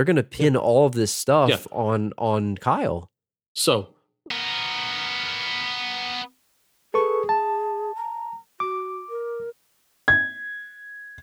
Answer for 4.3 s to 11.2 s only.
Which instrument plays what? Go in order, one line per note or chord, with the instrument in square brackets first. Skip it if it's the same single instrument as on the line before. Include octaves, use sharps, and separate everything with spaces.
[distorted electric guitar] B3 A#4
[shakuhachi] G#4 [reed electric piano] A4 B4 C#6
[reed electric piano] A5
[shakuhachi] A#5
[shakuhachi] F#4 [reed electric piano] D6
[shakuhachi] A#4
[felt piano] G#6